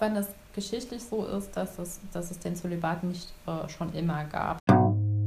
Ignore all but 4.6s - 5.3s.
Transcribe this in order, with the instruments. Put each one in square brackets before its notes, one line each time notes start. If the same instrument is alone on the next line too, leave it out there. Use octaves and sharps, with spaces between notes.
[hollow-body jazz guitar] B1 [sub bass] G#2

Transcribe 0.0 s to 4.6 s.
wenn es geschichtlich so ist, dass es, dass es den Zölibat nicht äh, schon immer gab,